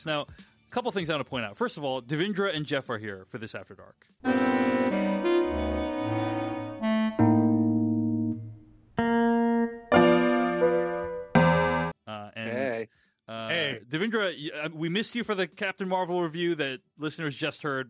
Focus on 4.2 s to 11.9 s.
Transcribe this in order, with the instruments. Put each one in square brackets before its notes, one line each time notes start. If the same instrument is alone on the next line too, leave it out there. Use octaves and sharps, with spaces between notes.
[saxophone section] G2 A#2 C4 [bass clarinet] B3
[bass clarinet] G3 [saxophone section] B3 C#4 D#4
[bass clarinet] F4
D2
A2
A3
[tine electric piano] A2 A#3 D#4
[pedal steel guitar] A#3
[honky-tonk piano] F3 F4 D5 [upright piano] B3
[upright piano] B4
[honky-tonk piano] E2 [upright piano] C5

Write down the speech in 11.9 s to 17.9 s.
Uh, and, Hey. Uh, Hey. Devindra, y- uh, we missed you for the Captain Marvel review that listeners just heard,